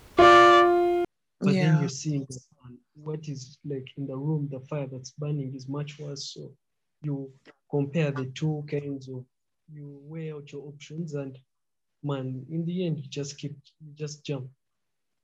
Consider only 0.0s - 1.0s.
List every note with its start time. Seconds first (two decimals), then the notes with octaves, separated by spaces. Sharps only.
0.19 F4 D5